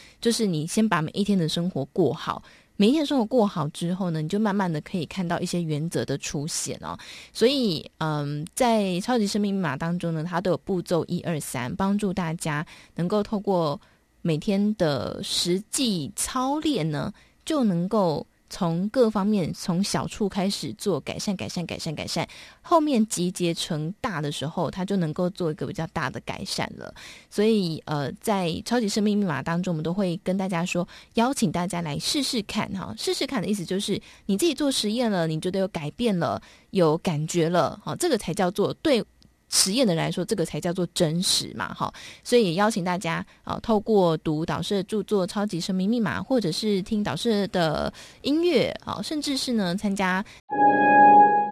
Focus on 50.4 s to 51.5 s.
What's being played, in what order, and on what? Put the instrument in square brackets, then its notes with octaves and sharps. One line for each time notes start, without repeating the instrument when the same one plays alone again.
[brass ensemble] G#1 C#2 G3 D4 G#5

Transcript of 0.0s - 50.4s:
就是你先把每一天的生活过好，每一天生活过好之后呢，你就慢慢的可以看到一些原则的出现哦。所以，嗯，在超级生命密码当中呢，它都有步骤一二三，帮助大家能够透过每天的实际操练呢，就能够。从各方面，从小处开始做改善，改善，改善，改善，后面集结成大的时候，它就能够做一个比较大的改善了。所以，呃，在超级生命密码当中，我们都会跟大家说，邀请大家来试试看，哈，试试看的意思就是你自己做实验了，你觉得有改变了，有感觉了，好，这个才叫做对。实验的人来说，这个才叫做真实嘛，哈，所以也邀请大家啊，透过读导师的著作《超级生命密码》，或者是听导师的音乐啊，甚至是呢参加。